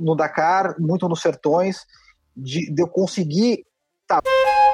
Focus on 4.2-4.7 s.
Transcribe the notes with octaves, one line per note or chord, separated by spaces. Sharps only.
C5
G#5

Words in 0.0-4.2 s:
no Dakar, muito nos sertões, de, de eu conseguir tá,